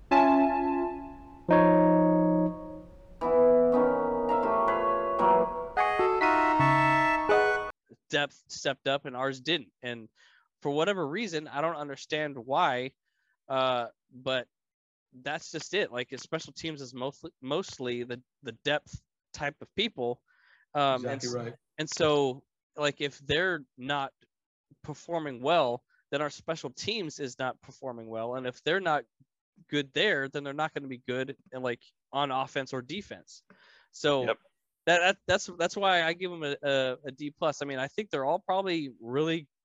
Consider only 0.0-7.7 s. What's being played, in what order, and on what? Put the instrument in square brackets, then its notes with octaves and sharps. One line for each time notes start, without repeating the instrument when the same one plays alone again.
[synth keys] C#4 F4 E5 G#5 A5
[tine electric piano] F3 D#4 C#5
[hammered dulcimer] E3 B3 E4
D#3 B3 C#4
E5 F5 A#5
A3 F4 G4
B4 C#5 C6
A#2 E3 F#3 A#3
[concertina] G#4 D#5 [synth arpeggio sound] F#5 G#5 C#6
[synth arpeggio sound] F#4 [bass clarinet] A4
[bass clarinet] D#4 [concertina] F4 F#4 E5 [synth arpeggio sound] B6 C7 D#7
[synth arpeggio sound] C#3 [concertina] E5 A5 C#6
[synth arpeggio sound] G#4 D#5 F#5 [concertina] B4 C#6 F#6